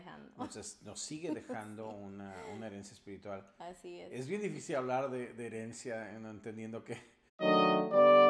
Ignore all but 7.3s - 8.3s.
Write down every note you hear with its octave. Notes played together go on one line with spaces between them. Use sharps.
D#3 F#3 A3 D4 D#5
D3 G3 B3 D5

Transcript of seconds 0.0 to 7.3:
Nos, sigue dejando una, una, herencia espiritual. Así es. Es bien difícil hablar de, de herencia entendiendo que,